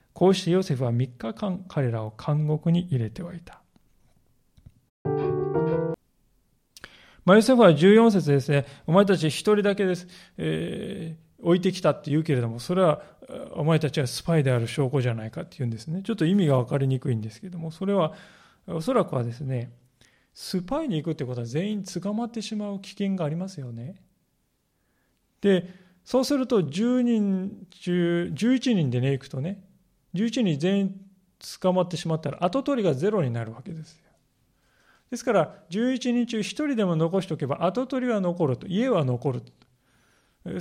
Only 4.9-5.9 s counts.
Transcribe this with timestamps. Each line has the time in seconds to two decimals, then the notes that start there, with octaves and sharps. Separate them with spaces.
5.05 D3 G4
5.22 F#4
5.30 D3
5.38 G4
5.54 E3 A#4
5.71 B4